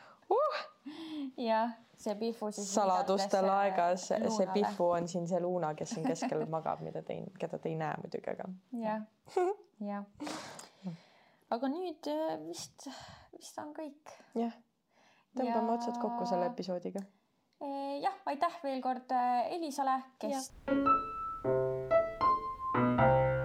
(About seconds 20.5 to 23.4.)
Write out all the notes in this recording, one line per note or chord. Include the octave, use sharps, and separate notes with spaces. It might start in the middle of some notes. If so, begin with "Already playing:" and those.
C#4
E6
C3
E5
C6
B2
C2